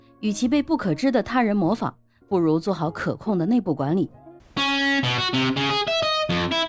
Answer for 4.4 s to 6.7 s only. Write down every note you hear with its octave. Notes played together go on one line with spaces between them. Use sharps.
C#4
B2
F#4
C3
C#3
G#4
E5
D#5
F2
E4